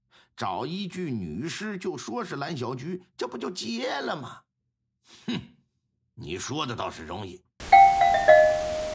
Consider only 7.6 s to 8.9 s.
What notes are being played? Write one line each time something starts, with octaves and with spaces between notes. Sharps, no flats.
F5 G5
F5
E5
D#5 F5